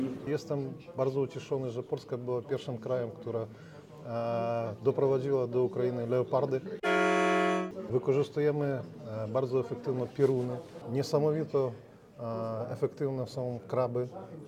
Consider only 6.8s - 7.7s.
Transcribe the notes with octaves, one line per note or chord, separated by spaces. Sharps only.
F#3 E4 F4 G#4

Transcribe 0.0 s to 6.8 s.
днів Jestem bardzo ucieszony, że Polska była pierwszym krajem, które e, doprowadziła do Ukrainy leopardy.